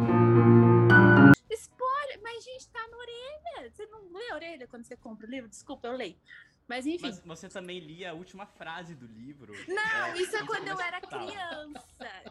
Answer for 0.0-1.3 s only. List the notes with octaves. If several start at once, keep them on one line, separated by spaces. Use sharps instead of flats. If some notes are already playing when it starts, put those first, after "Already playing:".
Already playing: A#2
F3
A#2
F3
G3 F#6
C#3 F6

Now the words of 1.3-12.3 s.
spoiler, mas gente, tá na orelha. Você não lê a orelha quando você compra o livro? Desculpa, eu leio. Mas enfim. Mas você também lia a última frase do livro. Não, isso é quando eu era criança.